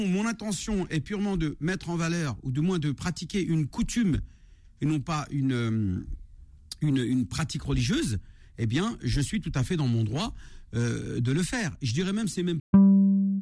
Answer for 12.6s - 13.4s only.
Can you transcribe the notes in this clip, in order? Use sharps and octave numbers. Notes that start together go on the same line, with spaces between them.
G3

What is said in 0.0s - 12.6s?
où mon intention est purement de mettre en valeur ou du moins de pratiquer une coutume et non pas une euh, une, une pratique religieuse, eh bien, je suis tout à fait dans mon droit euh, de le faire. Je dirais même, c'est même